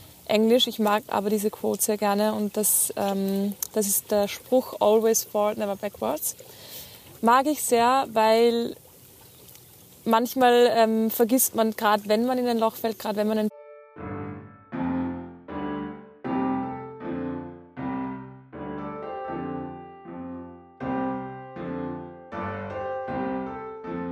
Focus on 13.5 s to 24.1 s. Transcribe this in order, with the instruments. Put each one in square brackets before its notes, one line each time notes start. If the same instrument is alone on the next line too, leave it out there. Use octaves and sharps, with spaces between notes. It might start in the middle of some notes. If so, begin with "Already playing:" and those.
Already playing: [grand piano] A4 D5
A1 G2 D3 A4
F1 F2 C3 F3
D2 D3 G3
F1 F2 C3 G3 G4
A4
F2 D3 F3
C2 C3 G3
D2 D3 G3
A4 D5
G4 C5
A4
F2 D3 F3 G4
F2 F3
C2 C3 G3 G4 C5
F2 D3 F3
G1 G2 D3 A4 D5
G4 C5
C2 C3 G3 G4 C5
A4
F2 F3 A4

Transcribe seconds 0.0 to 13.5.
Englisch. Ich mag aber diese Quote sehr gerne und das, ähm, das ist der Spruch Always forward, never backwards. Mag ich sehr, weil manchmal ähm, vergisst man, gerade wenn man in ein Loch fällt, gerade wenn man ein